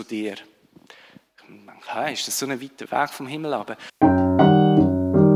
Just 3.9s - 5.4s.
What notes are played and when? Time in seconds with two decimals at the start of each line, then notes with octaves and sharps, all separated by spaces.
4.02 F#2 G5
4.39 D#3 G3 F#5
4.77 F#2
5.13 D#3 G3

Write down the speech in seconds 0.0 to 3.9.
dir hey, ist das so ein weiter Weg vom Himmel ab?